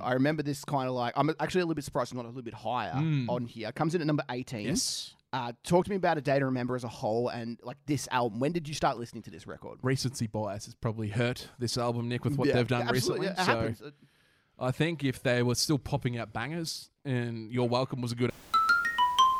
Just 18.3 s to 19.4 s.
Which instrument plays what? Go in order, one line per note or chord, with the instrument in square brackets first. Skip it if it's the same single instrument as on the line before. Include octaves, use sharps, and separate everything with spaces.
[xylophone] E6
F6
A#6
B5
C6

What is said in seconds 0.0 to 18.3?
I remember this kind of like, I'm actually a little bit surprised it's not a little bit higher on here. Comes in at number 18. Mm. Yes. Uh, talk to me about A Day to Remember as a whole and like this album. When did you start listening to this record? recency bias has probably hurt this album, Nick, with what Yeah, they've done recently. It so happens. I think if they were still popping out bangers and You're Welcome was a good